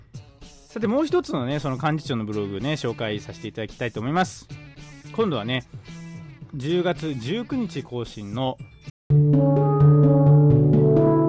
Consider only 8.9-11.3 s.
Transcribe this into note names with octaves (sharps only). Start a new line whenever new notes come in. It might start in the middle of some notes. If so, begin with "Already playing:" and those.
D3
C#4
G#4
D3
C#4
D3
B2
A3
E4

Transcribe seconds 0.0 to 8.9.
さてもう一つのね、その幹事長のブログね、紹介させていただきたいと思います。今度はね、10月19日更新の